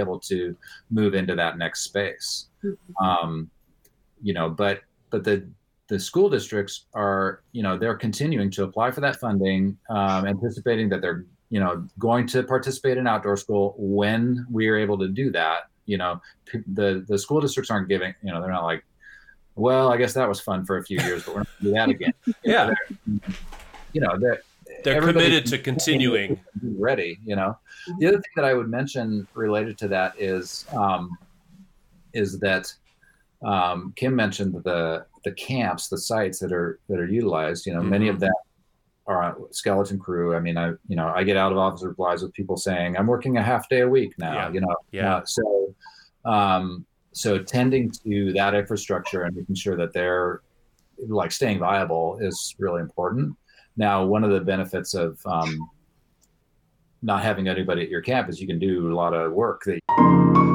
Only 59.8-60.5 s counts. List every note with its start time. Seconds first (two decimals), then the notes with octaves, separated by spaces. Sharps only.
59.89 A#5
59.97 F2 C#3 F3 A#3 D#4 C6
60.35 C#6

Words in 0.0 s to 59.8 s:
able to move into that next space. Mm-hmm. Um, you know, but but the the school districts are, you know, they're continuing to apply for that funding, um, anticipating that they're you know, going to participate in outdoor school when we are able to do that. You know, the the school districts aren't giving. You know, they're not like, well, I guess that was fun for a few years, but we're not going to do that again. yeah. You know, they're they're committed to continuing. Ready. You know, the other thing that I would mention related to that is um, is that um, Kim mentioned the the camps, the sites that are that are utilized. You know, mm-hmm. many of them are skeleton crew. I mean, I you know I get out of office replies with people saying I'm working a half day a week now. Yeah. You know, yeah. Uh, so um, so tending to that infrastructure and making sure that they're like staying viable is really important. Now, one of the benefits of um, not having anybody at your camp is you can do a lot of work that